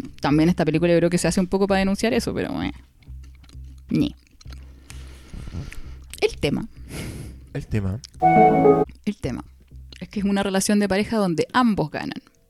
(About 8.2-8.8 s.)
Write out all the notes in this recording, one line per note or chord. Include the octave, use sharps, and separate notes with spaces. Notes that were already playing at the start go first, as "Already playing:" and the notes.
E3 F#5
A3
C#4
G#4